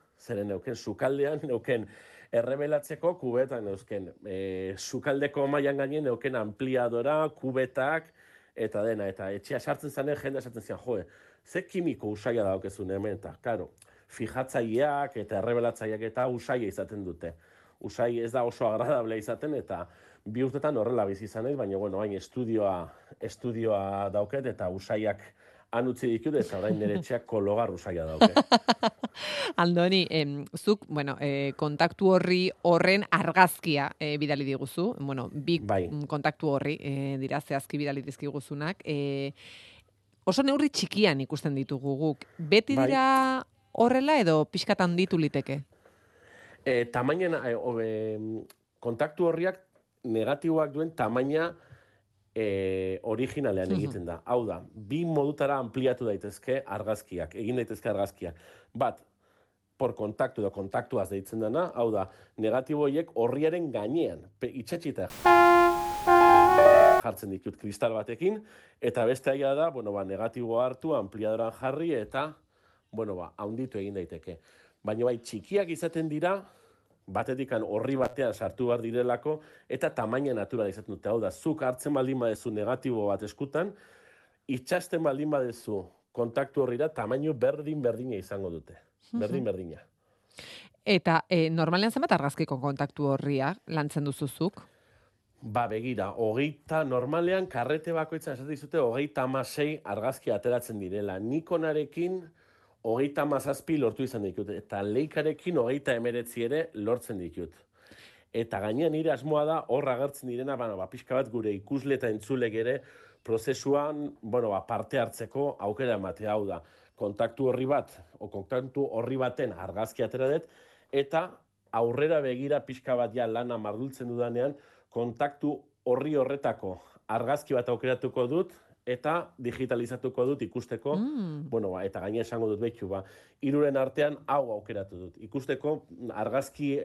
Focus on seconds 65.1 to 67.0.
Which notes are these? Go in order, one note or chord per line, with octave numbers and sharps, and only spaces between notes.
F4 G#5
F4 G5
G#5
G5
G#5
F#4
D5
D#5
E5
F5